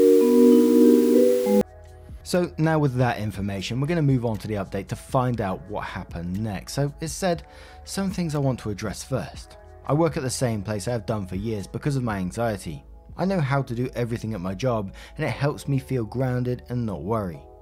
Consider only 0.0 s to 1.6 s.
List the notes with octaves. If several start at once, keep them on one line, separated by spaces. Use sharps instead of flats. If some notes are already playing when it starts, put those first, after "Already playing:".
Already playing: D4 F#4 A#4
B3
D#4
G4
B4
G#3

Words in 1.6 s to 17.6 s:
So, now with that information, we're going to move on to the update to find out what happened next. So, it said some things I want to address first. I work at the same place I have done for years because of my anxiety. I know how to do everything at my job, and it helps me feel grounded and not worry.